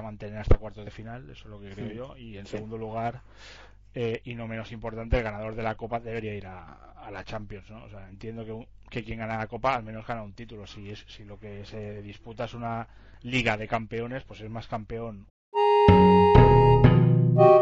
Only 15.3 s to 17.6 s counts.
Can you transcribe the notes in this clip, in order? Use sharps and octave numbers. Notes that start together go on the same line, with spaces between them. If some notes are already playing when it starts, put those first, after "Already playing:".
G#4 A#5
F#2
D#1 B2
B2 D#3 F3
F#4 G4 D#5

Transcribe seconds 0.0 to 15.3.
mantener hasta cuartos de final, eso es lo que creo Sí. yo. Y en Sí. segundo lugar, eh, y no menos importante, el ganador de la Copa debería ir a, a la Champions. ¿no? O sea, entiendo que, que quien gana la Copa al menos gana un título. Si, es, si lo que se disputa es una liga de campeones, pues es más campeón